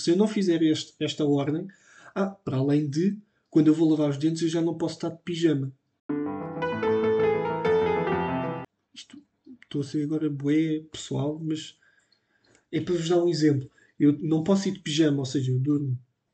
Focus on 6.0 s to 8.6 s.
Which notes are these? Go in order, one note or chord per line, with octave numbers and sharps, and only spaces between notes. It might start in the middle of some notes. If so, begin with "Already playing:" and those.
D3
G2
E3
E3
B4
A2
A2 A4
A2 A4
E3 A4
G#4
E3
E3 A#4
F2 A4
F2 G#4
E3
G4
F2
C3
E3